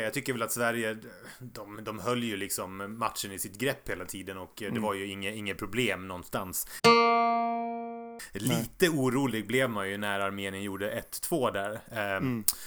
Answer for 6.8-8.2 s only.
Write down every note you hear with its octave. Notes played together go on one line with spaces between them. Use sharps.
A#3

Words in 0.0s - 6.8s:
Jag tycker väl att Sverige, de, de höll ju liksom matchen i sitt grepp hela tiden och mm. det var ju inget, inget problem någonstans.